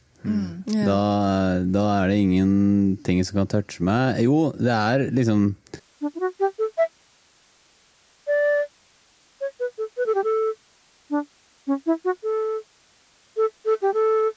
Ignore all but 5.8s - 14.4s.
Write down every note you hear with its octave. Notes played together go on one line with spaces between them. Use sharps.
D4
E4
F#4
G4
A4
E5
D5
C#5
B4
A4
B4
A4
G4
A4
D4
C#4
E4
F#4
A4
A4
A4
G4
A4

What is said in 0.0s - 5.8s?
Mm. Da, da er det ingenting som kan touche meg. Jo, det er liksom